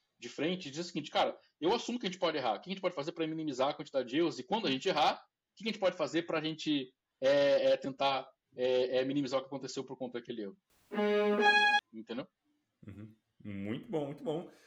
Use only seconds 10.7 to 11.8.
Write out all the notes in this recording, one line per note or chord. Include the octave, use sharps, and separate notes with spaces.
G#3
G#5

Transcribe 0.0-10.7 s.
De frente, e diz o seguinte, cara, eu assumo que a gente pode errar. O que a gente pode fazer para minimizar a quantidade de erros? E quando a gente errar, o que a gente pode fazer para a gente é, é, tentar é, é, minimizar o que aconteceu por conta daquele erro?